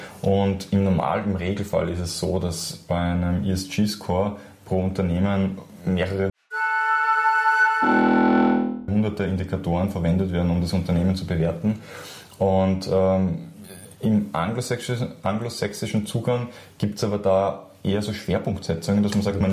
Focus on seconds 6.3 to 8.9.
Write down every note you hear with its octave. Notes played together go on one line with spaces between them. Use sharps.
A4 A5 F#6
E1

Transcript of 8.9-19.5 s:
hunderte Indikatoren verwendet werden, um das Unternehmen zu bewerten. Und ähm, im anglosächsischen, anglosächsischen Zugang gibt es aber da eher so Schwerpunktsetzungen, dass man sagt, man